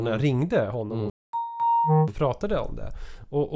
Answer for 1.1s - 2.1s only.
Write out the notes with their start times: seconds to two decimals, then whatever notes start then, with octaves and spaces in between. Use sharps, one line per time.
1.33 A#5
1.60 A#5
1.86 D#3